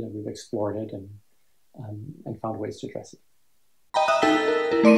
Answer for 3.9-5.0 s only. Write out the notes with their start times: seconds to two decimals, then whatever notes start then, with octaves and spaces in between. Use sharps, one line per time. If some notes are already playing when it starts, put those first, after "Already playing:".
3.94 D#5 G5 A#5 B5
4.08 E5 G5 D#6 F#6
4.22 D#4 A4 G5 E6 B6 G7
4.48 A#4
4.71 E4 A#4
4.84 A3 D5 C6 C#7 D#7